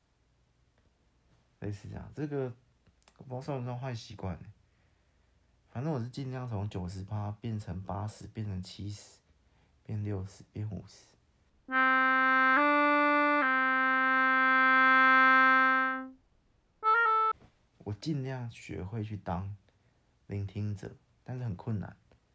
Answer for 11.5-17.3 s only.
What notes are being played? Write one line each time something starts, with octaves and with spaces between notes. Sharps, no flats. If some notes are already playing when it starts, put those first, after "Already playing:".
C4
D4
C4
A4
A#4
A4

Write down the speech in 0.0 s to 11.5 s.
类似这样，这个我不知道算不算坏习惯呢。反正我是尽量从九十趴变成八十，变成七十，变六十，变五十。